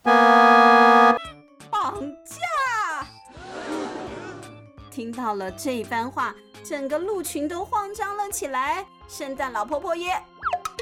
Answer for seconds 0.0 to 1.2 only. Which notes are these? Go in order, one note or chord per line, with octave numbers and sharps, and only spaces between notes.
A#3 B3 G#5